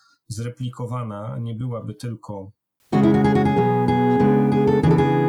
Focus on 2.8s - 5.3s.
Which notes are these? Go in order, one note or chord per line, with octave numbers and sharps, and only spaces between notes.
C#3 G#3 C#4 F#4
E4
F#4
G#4
F#4
G#4
B2 F#3 B3
G#4
C#3 G#3 B3 D4
G#4
A4
C#3 E3 B3 D4 G#4
A4
G#4